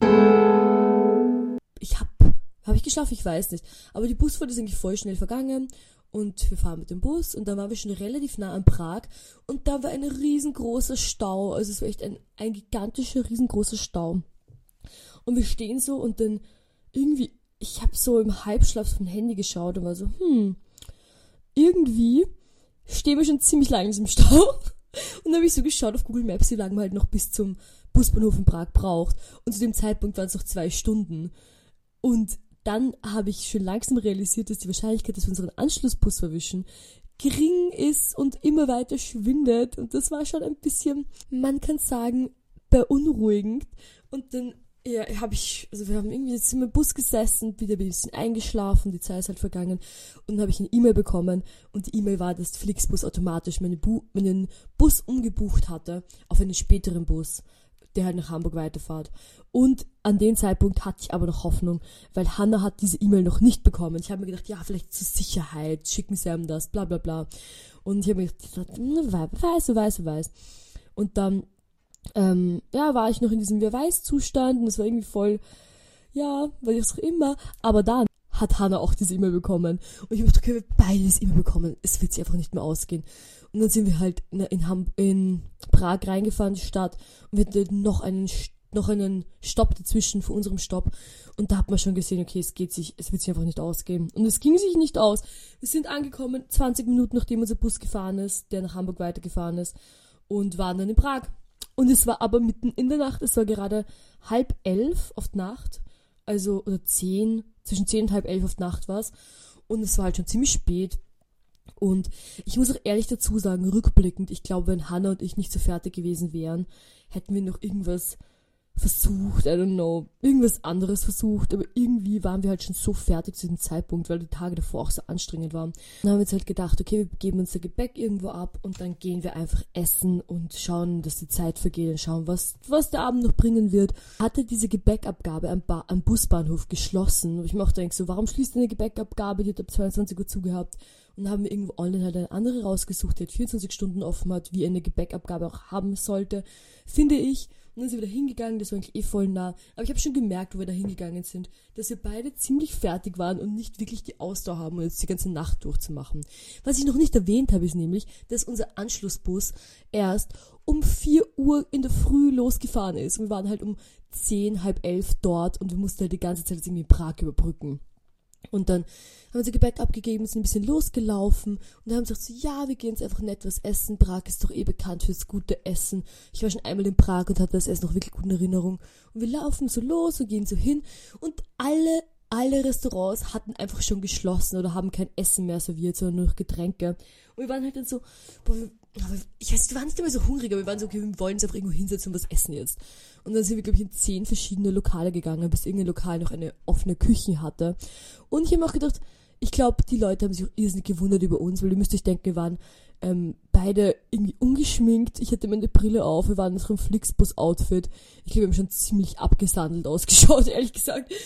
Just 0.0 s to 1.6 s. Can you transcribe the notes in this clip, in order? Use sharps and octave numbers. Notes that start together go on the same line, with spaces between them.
G#3 A3 B3 A4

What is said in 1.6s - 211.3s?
ich hab, hab ich geschafft, ich weiß nicht. Aber die Busfahrt ist eigentlich voll schnell vergangen und wir fahren mit dem Bus und dann waren wir schon relativ nah an Prag und da war ein riesengroßer Stau, also es war echt ein, ein gigantischer, riesengroßer Stau. Und wir stehen so und dann irgendwie, ich habe so im Halbschlaf vom Handy geschaut und war so, hm, irgendwie stehen wir schon ziemlich lange in diesem Stau. Und dann habe ich so geschaut auf Google Maps, wie lange man halt noch bis zum Busbahnhof in Prag braucht. Und zu dem Zeitpunkt waren es noch zwei Stunden. Und dann habe ich schon langsam realisiert, dass die Wahrscheinlichkeit, dass wir unseren Anschlussbus verwischen, gering ist und immer weiter schwindet. Und das war schon ein bisschen, man kann sagen, beunruhigend. Und dann ja, habe ich, also wir haben irgendwie jetzt im Bus gesessen, wieder ein bisschen eingeschlafen, die Zeit ist halt vergangen und dann habe ich eine E-Mail bekommen und die E-Mail war, dass Flixbus automatisch meine Bu meinen Bus umgebucht hatte auf einen späteren Bus, der halt nach Hamburg weiterfahrt. Und an dem Zeitpunkt hatte ich aber noch Hoffnung, weil Hannah hat diese E-Mail noch nicht bekommen. Ich habe mir gedacht, ja, vielleicht zur Sicherheit, schicken sie ihm das, bla bla bla. Und ich habe mir gedacht, weiß, weiß, weiß. Und dann ähm, ja, war ich noch in diesem Wer weiß Zustand und es war irgendwie voll, ja, weil ich es auch immer. Aber dann hat Hannah auch diese E-Mail bekommen. Und ich habe okay, wir beide diese E-Mail bekommen. Es wird sich einfach nicht mehr ausgehen. Und dann sind wir halt in, in, in Prag reingefahren, die Stadt, und wir hatten noch einen, noch einen Stopp dazwischen vor unserem Stopp. Und da hat man schon gesehen, okay, es geht sich, es wird sich einfach nicht ausgehen. Und es ging sich nicht aus. Wir sind angekommen, 20 Minuten nachdem unser Bus gefahren ist, der nach Hamburg weitergefahren ist, und waren dann in Prag. Und es war aber mitten in der Nacht, es war gerade halb elf auf Nacht, also, oder zehn, zwischen zehn und halb elf auf Nacht war's. Und es war halt schon ziemlich spät. Und ich muss auch ehrlich dazu sagen, rückblickend, ich glaube, wenn Hannah und ich nicht so fertig gewesen wären, hätten wir noch irgendwas versucht, I don't know, irgendwas anderes versucht, aber irgendwie waren wir halt schon so fertig zu diesem Zeitpunkt, weil die Tage davor auch so anstrengend waren. Dann haben wir uns halt gedacht, okay, wir geben uns der Gebäck irgendwo ab und dann gehen wir einfach essen und schauen, dass die Zeit vergeht und schauen, was, was der Abend noch bringen wird. Hatte diese Gebäckabgabe am, ba am Busbahnhof geschlossen. Und ich auch denke so, warum schließt eine Gebäckabgabe? Die hat ab 22 Uhr zugehabt. Und haben wir irgendwo online halt eine andere rausgesucht, die hat 24 Stunden offen hat, wie eine Gebäckabgabe auch haben sollte. Finde ich. Und dann sind wir da hingegangen, das war eigentlich eh voll nah. Aber ich habe schon gemerkt, wo wir da hingegangen sind, dass wir beide ziemlich fertig waren und nicht wirklich die Ausdauer haben, um jetzt die ganze Nacht durchzumachen. Was ich noch nicht erwähnt habe, ist nämlich, dass unser Anschlussbus erst um 4 Uhr in der Früh losgefahren ist. Und wir waren halt um 10, halb elf dort und wir mussten halt die ganze Zeit irgendwie Prag überbrücken. Und dann haben sie Gebäck abgegeben, sind ein bisschen losgelaufen und dann haben sie gesagt, so, ja, wir gehen jetzt einfach nett was essen. Prag ist doch eh bekannt fürs gute Essen. Ich war schon einmal in Prag und hatte das Essen noch wirklich gut in Erinnerung. Und wir laufen so los und gehen so hin und alle, alle Restaurants hatten einfach schon geschlossen oder haben kein Essen mehr serviert, sondern nur noch Getränke. Und wir waren halt dann so, boah, aber ich weiß, wir waren nicht immer so hungrig, aber wir waren so, okay, wir wollen uns einfach irgendwo hinsetzen und was essen jetzt. Und dann sind wir, glaube ich, in zehn verschiedene Lokale gegangen, bis irgendein Lokal noch eine offene Küche hatte. Und ich habe mir auch gedacht, ich glaube, die Leute haben sich auch irrsinnig gewundert über uns, weil ihr müsst euch denken, wir waren ähm, beide irgendwie ungeschminkt. Ich hatte meine Brille auf, wir waren in unserem Flixbus-Outfit. Ich glaube, wir haben schon ziemlich abgesandelt ausgeschaut, ehrlich gesagt.